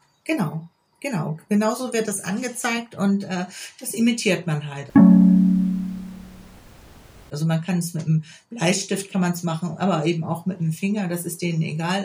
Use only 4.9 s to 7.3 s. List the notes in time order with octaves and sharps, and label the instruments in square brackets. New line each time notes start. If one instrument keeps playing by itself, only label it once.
[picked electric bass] F#3 A3 C#4